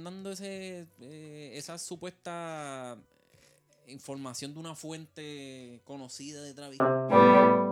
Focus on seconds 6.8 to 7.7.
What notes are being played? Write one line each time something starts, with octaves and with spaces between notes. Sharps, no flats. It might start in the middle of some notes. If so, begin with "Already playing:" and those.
Already playing: C3
A2 G3 B3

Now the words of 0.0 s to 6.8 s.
dando ese eh, esa supuesta eh, información de una fuente conocida de Travis